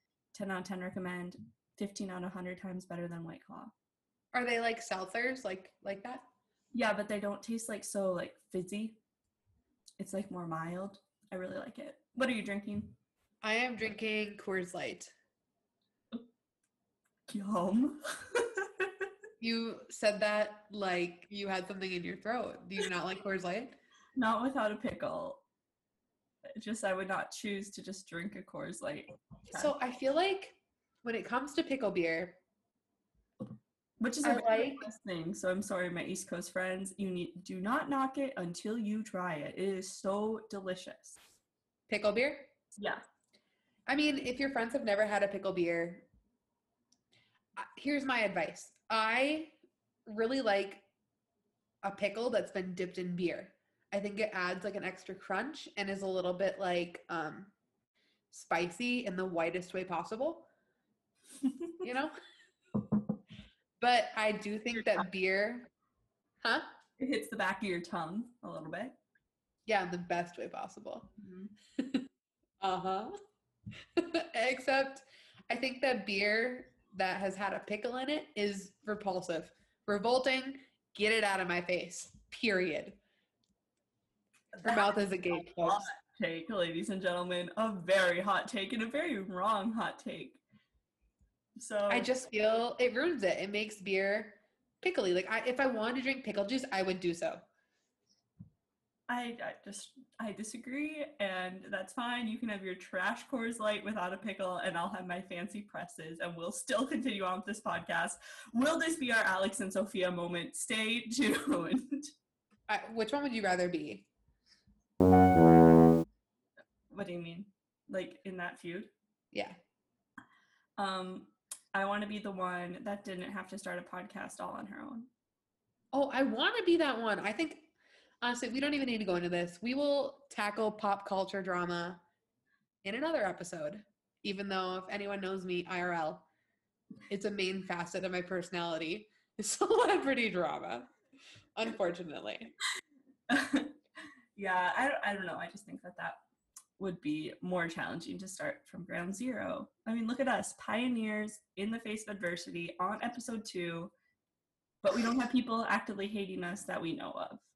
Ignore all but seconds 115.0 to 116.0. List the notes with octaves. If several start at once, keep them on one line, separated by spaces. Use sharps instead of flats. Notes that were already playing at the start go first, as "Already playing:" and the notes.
Already playing: F#2
F#5
E2